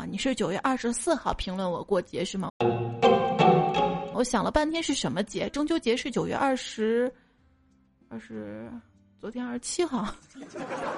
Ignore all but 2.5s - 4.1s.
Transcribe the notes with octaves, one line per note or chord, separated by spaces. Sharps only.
A#2
A#3 G4 C5 C6
E3 A3 D4 F#4 G4
C#4 G#4 G#5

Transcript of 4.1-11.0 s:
我想了半天是什么节？中秋节是九月二十，二十，昨天二十七号。